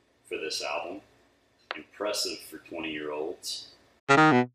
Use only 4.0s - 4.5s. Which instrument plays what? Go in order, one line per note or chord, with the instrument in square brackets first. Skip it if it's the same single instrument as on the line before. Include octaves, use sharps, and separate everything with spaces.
[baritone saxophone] C#3
D#3
B2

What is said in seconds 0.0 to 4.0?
for this album. Impressive for 20 year olds.